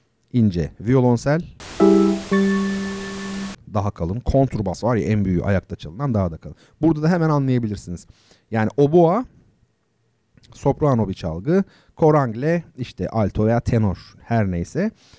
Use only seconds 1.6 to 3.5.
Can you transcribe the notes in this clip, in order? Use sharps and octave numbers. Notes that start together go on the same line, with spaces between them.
G3 E4 G4 G#4 E5
G3 C#6 A6